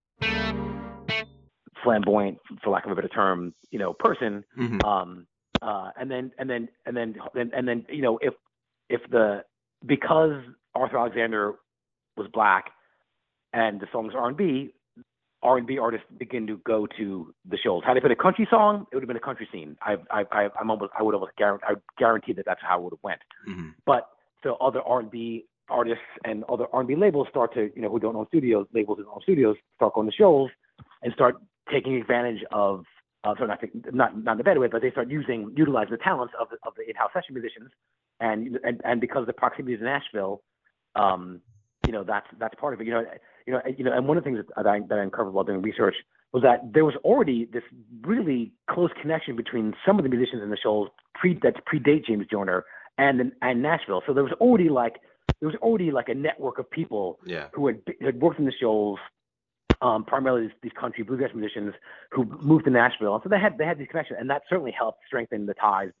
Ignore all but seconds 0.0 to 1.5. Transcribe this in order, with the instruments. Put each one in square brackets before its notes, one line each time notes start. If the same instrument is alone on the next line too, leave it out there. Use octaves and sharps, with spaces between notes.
[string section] C#2 C#3 G3 A#3 [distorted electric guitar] A3
[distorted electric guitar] A3